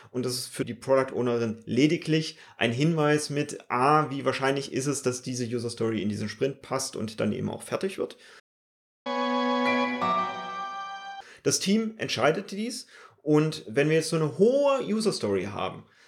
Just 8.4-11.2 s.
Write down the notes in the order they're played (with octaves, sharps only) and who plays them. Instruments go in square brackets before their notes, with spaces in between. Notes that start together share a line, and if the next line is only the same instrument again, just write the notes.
[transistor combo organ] B3 C#5 G#5
[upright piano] B6 D7
[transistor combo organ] F#3 E5 A#5 [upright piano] D6
[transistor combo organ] G5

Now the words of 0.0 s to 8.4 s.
Und das ist für die Product Ownerin lediglich ein Hinweis mit, ah, wie wahrscheinlich ist es, dass diese User Story in diesen Sprint passt und dann eben auch fertig wird.